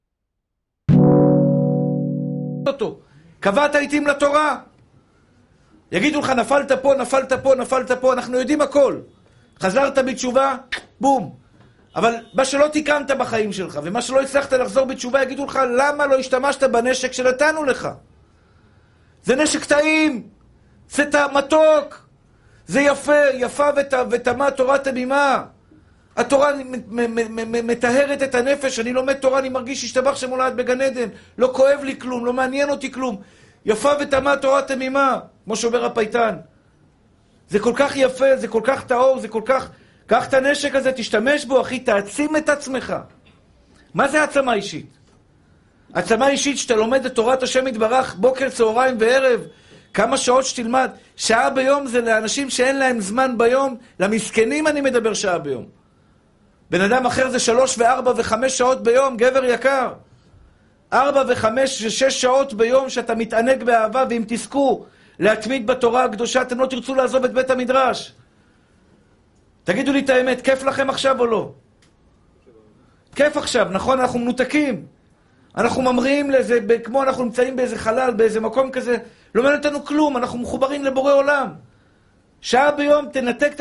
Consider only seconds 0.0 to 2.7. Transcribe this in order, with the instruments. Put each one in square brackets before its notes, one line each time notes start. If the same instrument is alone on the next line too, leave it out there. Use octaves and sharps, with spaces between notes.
[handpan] D3 F#3 B3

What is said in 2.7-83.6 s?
אותו. קבעת עיתים לתורה. יגידו לך, נפלת פה, נפלת פה, נפלת פה, אנחנו יודעים הכל. חזרת בתשובה, בום. אבל מה שלא תיקנת בחיים שלך, ומה שלא הצלחת לחזור בתשובה, יגידו לך, למה לא השתמשת בנשק שנתנו לך? זה נשק טעים, זה מתוק, זה יפה, יפה ותמה תורה תמימה. התורה מטהרת את הנפש, אני לומד תורה, אני מרגיש שהשתבח שמולד בגן עדן, לא כואב לי כלום, לא מעניין אותי כלום. יפה ותמה תורה תמימה, כמו שאומר הפייטן. זה כל כך יפה, זה כל כך טהור, זה כל כך... קח את הנשק הזה, תשתמש בו, אחי, תעצים את עצמך. מה זה העצמה אישית? העצמה אישית שאתה לומד את תורת השם יתברך בוקר, צהריים וערב, כמה שעות שתלמד. שעה ביום זה לאנשים שאין להם זמן ביום, למסכנים אני מדבר שעה ביום. בן אדם אחר זה שלוש וארבע וחמש שעות ביום, גבר יקר. ארבע וחמש ושש שעות ביום שאתה מתענג באהבה, ואם תזכו להתמיד בתורה הקדושה, אתם לא תרצו לעזוב את בית המדרש. תגידו לי את האמת, כיף לכם עכשיו או לא? כיף עכשיו, נכון? אנחנו מנותקים. אנחנו ממריאים לזה, כמו אנחנו נמצאים באיזה חלל, באיזה מקום כזה, לא מעניין אותנו כלום, אנחנו מחוברים לבורא עולם. שעה ביום תנתק את